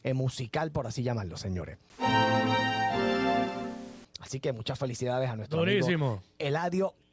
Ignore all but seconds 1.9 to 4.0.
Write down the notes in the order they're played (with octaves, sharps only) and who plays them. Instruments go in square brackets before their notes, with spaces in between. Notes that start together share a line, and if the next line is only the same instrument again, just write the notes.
[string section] A#1 A2 A3 C4 G5 A#5
G5 A#5
A#1 A#2 G3 C4 F5 A5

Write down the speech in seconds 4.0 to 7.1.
Así que muchas felicidades a nuestro Durísimo. amigo Eladio